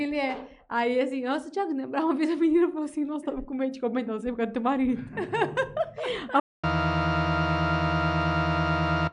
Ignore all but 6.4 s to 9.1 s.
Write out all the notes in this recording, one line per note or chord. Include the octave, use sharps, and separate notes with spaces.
E2 D#3 F5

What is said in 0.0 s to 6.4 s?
ele é. Aí assim, nossa, Thiago, lembrar uma vez a menina falou assim, nossa, tava com medo de comentar você por causa do teu marido. Aí